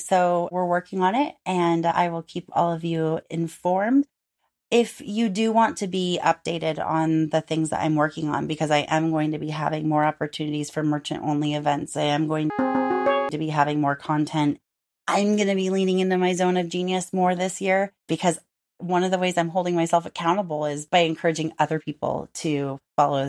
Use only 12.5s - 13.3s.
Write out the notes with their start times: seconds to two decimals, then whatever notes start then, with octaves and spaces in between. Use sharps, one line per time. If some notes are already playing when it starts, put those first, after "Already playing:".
Already playing: G#4
12.59 C4
12.75 C4
12.90 F#4
13.06 C#5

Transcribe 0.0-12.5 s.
So we're working on it and I will keep all of you informed if you do want to be updated on the things that I'm working on, because I am going to be having more opportunities for merchant only events, I am going